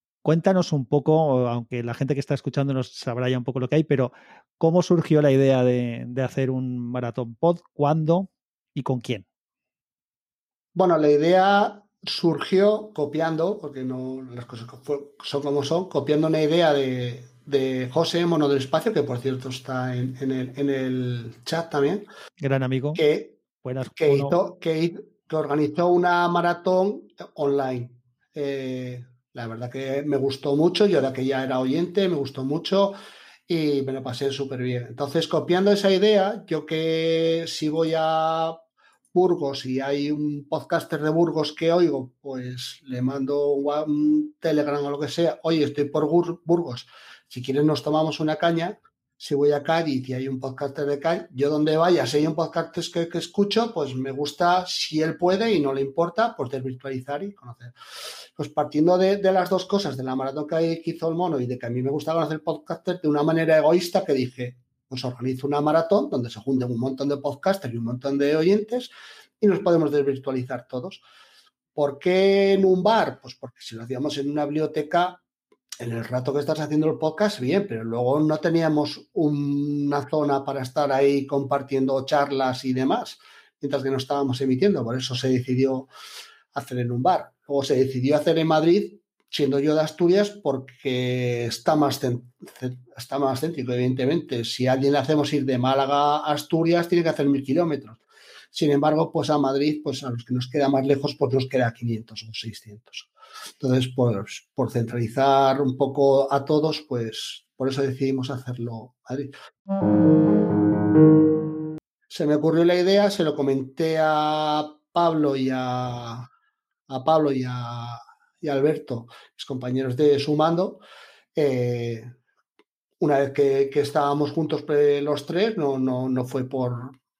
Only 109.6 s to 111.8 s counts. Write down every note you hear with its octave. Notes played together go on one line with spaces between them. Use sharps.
G3
G#2 F3
D#3
G#3
G#2
G#2
D#3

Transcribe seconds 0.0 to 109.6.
cuéntanos un poco, aunque la gente que está escuchándonos sabrá ya un poco lo que hay, pero ¿cómo surgió la idea de, hacer un Maratón Pod? ¿Cuándo y con quién? Bueno, la idea surgió copiando, porque no las cosas son como son, copiando una idea de, de José Mono del Espacio, que por cierto está en, el, chat también. Gran amigo. Que, que, organizó una maratón online. Eh, la verdad que me gustó mucho, yo era que ya era oyente, me gustó mucho y me lo pasé súper bien. Entonces, copiando esa idea, yo que si voy a Burgos y hay un podcaster de Burgos que oigo, pues le mando un Telegram o lo que sea, oye, estoy por Burgos, si quieres nos tomamos una caña, si voy a Cádiz y hay un podcaster de Cádiz, yo donde vaya, si hay un podcaster que, escucho, pues me gusta, si él puede y no le importa, pues desvirtualizar y conocer. Pues partiendo de, de las dos cosas, de la maratón que hizo el mono y de que a mí me gusta conocer podcaster de una manera egoísta que dije, pues organizo una maratón donde se junten un montón de podcasters y un montón de oyentes y nos podemos desvirtualizar todos. ¿Por qué en un bar? Pues porque si lo hacíamos en una biblioteca, en el rato que estás haciendo el podcast, bien, pero luego no teníamos una zona para estar ahí compartiendo charlas y demás, mientras que no estábamos emitiendo. Por eso se decidió hacer en un bar. Luego se decidió hacer en Madrid, siendo yo de Asturias, porque está más, está más céntrico, evidentemente. Si alguien le hacemos ir de Málaga a Asturias, tiene que hacer mil kilómetros. Sin embargo, pues a Madrid, pues a los que nos queda más lejos, pues nos queda 500 o 600. Entonces, pues por centralizar un poco a todos, pues por eso decidimos hacerlo Madrid.